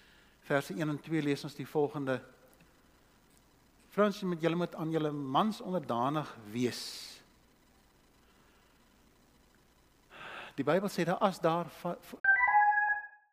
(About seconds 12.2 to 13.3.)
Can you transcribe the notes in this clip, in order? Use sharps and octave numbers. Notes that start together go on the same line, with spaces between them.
G5
B5
G#5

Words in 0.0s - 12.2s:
verse 1 en 2 lees ons die volgende: Vrouens, moet julle moet aan julle mans onderdanig wees. Die Bybel sê dat as daar van,